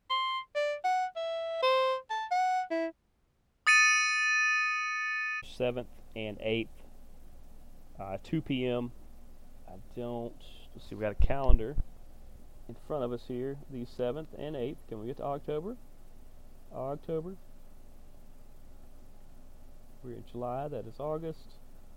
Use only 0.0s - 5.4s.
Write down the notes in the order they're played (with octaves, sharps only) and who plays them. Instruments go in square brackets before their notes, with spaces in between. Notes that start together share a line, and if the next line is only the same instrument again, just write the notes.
[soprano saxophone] C6
D5
F#5
E5
C5
A5
F#5
E4
[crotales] D#6 A6 C#7 D#7